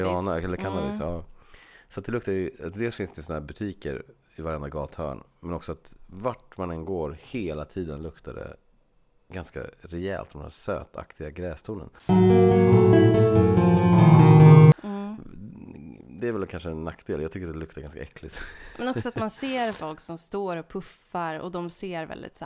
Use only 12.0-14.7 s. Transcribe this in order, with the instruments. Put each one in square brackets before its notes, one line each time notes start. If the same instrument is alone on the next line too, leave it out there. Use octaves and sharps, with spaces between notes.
[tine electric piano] G#2 [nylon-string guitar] F#3
[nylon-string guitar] A#3
F#3
[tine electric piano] A#2
[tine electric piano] A2 [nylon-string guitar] A3
[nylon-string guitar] E4
A3
F#2
F3
F3
[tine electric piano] A2
[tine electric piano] A#2 [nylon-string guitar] D#3
[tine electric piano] B2
[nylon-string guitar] D#3
[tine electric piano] C3
[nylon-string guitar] D#3
[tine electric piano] C#3